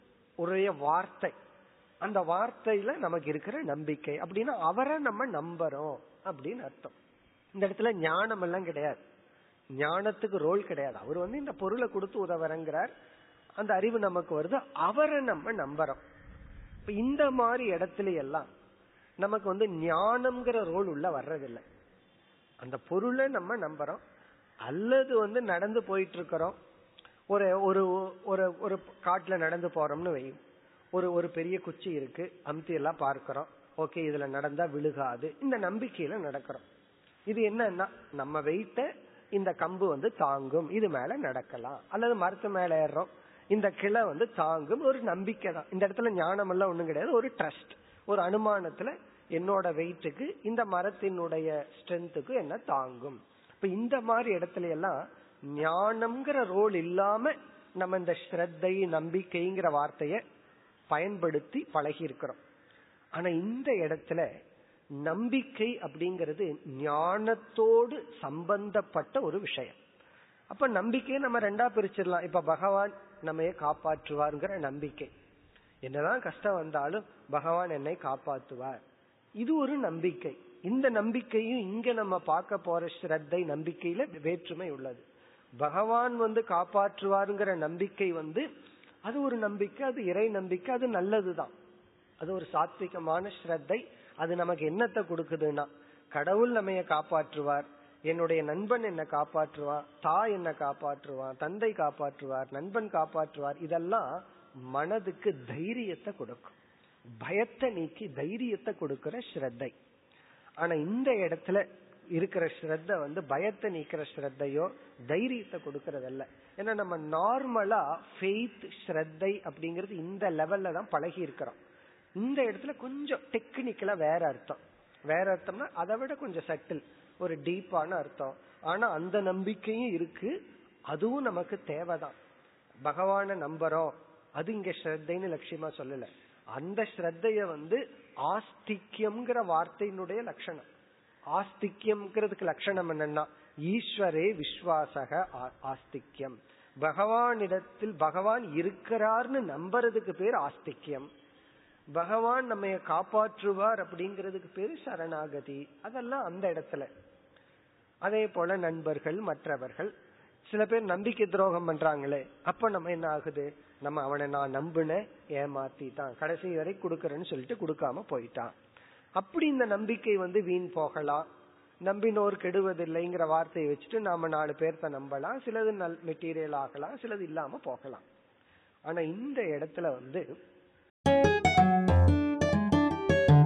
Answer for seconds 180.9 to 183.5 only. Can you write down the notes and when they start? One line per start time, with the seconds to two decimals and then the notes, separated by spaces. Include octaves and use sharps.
181.06 C#4
181.24 G#4
181.45 F#5
181.57 F#3
181.88 F2
182.08 D4
182.41 D5
182.53 G#3
182.72 D4
182.91 G4
183.09 C#5
183.28 D3